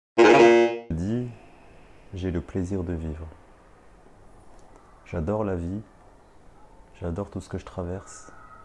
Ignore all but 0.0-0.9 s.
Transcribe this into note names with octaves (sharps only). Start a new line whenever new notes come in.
A#2
G#2
A#2
C#3
A#2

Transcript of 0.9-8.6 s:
dis, j'ai le plaisir de vivre. J'adore la vie, j'adore tout ce que je traverse,